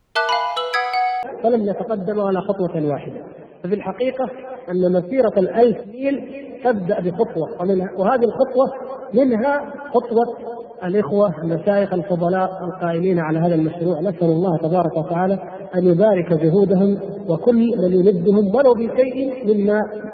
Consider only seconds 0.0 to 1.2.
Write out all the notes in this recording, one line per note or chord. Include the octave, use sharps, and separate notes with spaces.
A#4 E5 A5 D6 F#6
F5 G#5 B5
B4 E6 F#7
F#5 D#6 E6 G#6 B6 D7
F#5